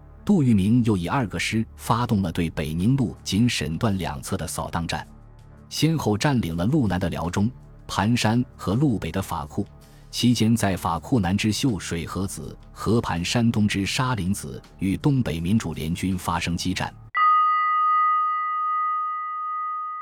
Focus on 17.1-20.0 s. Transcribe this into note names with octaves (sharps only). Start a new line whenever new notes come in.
D#6 B6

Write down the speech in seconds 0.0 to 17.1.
杜聿明又以二个师发动了对北宁路仅沈段两侧的扫荡战，先后占领了路南的辽中、盘山和路北的法库。期间，在法库南之秀水河子、河盘山东之沙林子与东北民主联军发生激战，